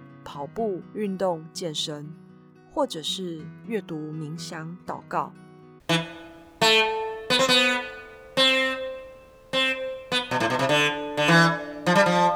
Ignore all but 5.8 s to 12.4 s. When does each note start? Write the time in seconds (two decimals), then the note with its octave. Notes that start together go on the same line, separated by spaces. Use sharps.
5.89 E3
6.61 A3
7.30 B3
7.39 C4
7.49 B3
8.37 C4
9.53 C4
10.12 B3
10.31 B2
10.40 A2
10.50 B2
10.59 C3
10.69 D3
11.17 D3
11.28 E3
11.86 F3
11.95 G3
12.06 F3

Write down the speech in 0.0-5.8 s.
跑步、运动、健身。或者是阅读、冥想、祷告，